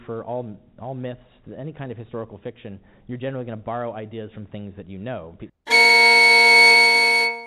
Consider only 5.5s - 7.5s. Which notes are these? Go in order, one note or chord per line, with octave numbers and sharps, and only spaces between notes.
A#3 C#7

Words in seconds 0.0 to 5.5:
for all all myths, any kind of historical fiction. You're generally going to borrow ideas from things that you know.